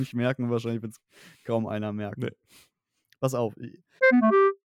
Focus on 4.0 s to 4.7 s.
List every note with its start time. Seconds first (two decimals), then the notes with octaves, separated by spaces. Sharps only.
4.02 C5
4.12 B3
4.21 A3
4.31 G4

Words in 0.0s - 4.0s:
nicht merken. Wahrscheinlich wird es kaum einer merken. Nee. Pass auf, ich,